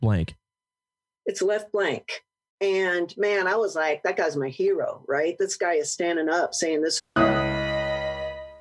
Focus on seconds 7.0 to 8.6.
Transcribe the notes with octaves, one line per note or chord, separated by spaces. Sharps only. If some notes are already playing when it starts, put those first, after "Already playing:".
C#2 E4 D#5 B5 D#6 F#6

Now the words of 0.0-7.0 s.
blank. It's left blank. And man, I was like, that guy's my hero, right? This guy is standing up saying this